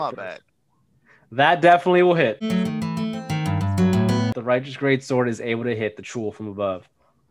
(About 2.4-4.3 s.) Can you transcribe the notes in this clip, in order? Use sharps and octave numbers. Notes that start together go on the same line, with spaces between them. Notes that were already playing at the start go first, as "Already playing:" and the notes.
Already playing: A3
F#3
D#3
E3
A3
C4
D#3
G2
G2
F#3
A2
B3